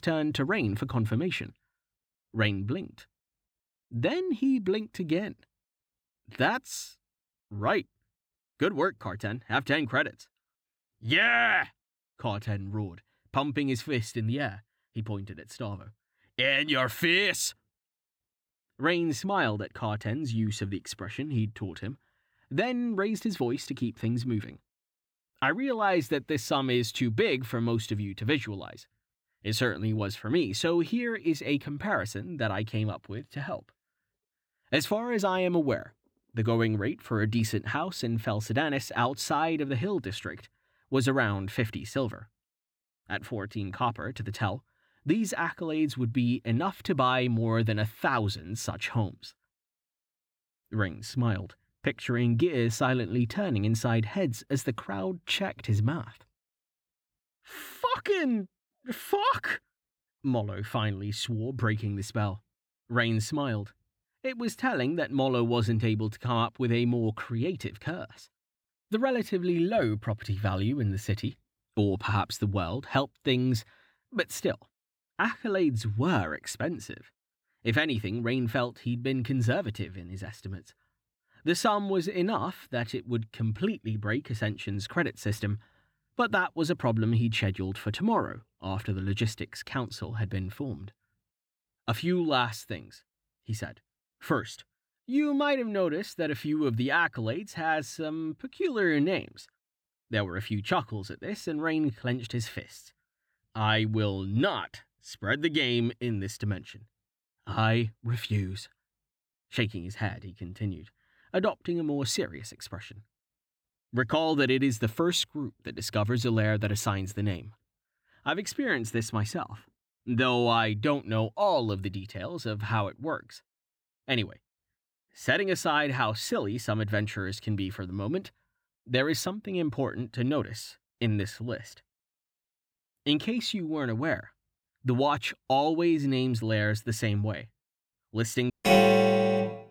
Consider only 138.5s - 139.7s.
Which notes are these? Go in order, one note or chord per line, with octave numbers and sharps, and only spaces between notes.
A2 G3 F4 F#5